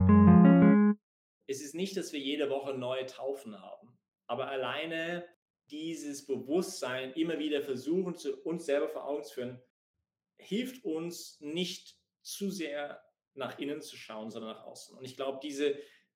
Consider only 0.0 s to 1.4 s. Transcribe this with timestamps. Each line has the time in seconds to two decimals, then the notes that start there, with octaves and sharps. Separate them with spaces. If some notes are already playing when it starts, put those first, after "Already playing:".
Already playing: F#2
0.09 G#3
0.27 F3
0.45 C#4
0.62 G#3